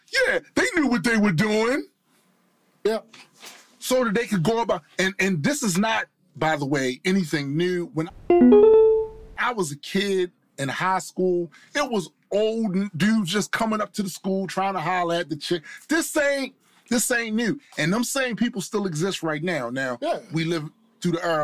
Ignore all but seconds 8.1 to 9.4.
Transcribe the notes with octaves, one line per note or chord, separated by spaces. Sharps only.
F4
B3
G#4
A4
A4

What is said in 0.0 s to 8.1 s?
yeah, they knew what they were doing Yep. So that they could go about and and this is not by the way anything new. When